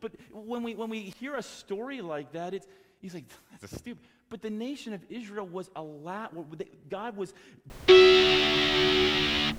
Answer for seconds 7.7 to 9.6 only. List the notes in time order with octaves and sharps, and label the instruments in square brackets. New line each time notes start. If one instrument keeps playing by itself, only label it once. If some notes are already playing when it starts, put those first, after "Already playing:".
[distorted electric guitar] D2 E5 [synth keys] F#4